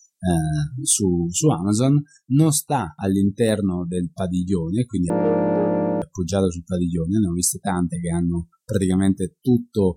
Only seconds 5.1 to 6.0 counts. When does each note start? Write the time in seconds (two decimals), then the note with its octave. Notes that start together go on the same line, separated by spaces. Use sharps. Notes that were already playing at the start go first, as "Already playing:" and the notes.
Already playing: G#2 F3 A#3 D4
5.21 A#4
5.56 G#4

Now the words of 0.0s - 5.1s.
eh, su, su, Amazon non sta all'interno del padiglione, quindi